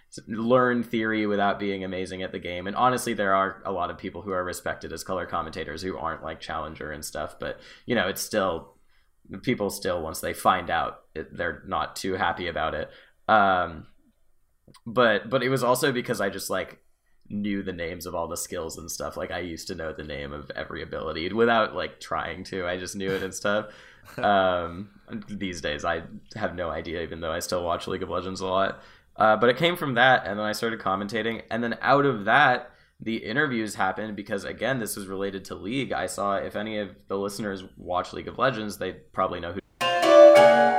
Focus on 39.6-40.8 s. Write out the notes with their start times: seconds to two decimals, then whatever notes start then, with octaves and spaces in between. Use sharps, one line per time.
39.81 F4 C5
40.02 E4 F#4 D5
40.35 C#3 A#3 F#5 G#5